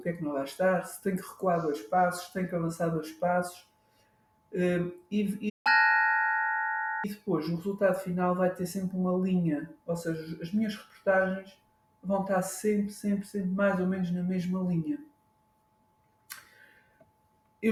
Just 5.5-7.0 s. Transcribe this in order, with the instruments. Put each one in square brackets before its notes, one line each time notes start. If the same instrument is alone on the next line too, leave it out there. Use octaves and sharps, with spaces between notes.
[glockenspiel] G#5 A5 F6 F#6 G#6 A#6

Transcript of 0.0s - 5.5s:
que é que não vai estar, se tem que recuar dois passos, se tem que avançar dois passos. Uh, e,